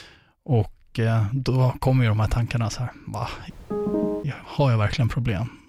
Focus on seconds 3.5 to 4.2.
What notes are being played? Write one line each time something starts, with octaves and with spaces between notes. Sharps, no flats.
G#3 G#4
G#3
D#4
G#3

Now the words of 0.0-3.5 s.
Och eh, då kom ju de här tankarna så här, va,